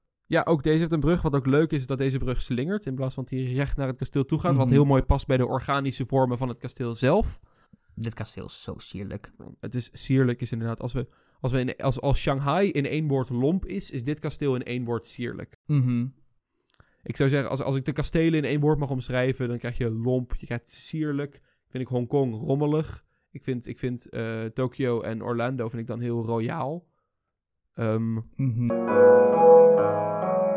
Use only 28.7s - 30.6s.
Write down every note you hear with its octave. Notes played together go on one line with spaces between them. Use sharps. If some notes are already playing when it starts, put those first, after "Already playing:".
Already playing: A#2 F#3 C#5
G#2 B4
E3
G#2
F#3